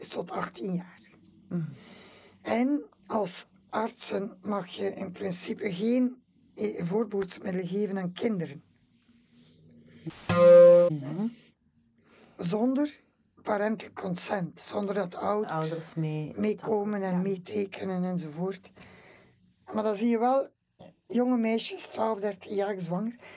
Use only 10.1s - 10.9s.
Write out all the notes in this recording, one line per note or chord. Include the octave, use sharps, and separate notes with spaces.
F3